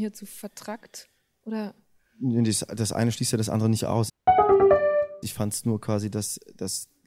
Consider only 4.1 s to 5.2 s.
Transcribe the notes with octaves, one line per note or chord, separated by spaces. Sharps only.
F#5
G#4
G4
G4
D5